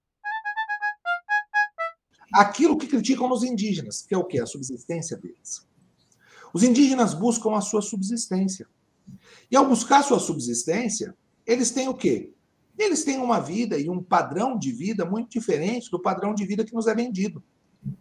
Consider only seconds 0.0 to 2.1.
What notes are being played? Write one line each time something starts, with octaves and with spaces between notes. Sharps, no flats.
G#5
A5
G#5
A5
G#5
G#5
F5
G#5
G#5
E5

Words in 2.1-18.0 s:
aquilo que criticam nos indígenas, que é o que? A subsistência deles. Os indígenas buscam a sua subsistência. E ao buscar a sua subsistência, eles têm o quê? Eles têm uma vida e um padrão de vida muito diferente do padrão de vida que nos é vendido.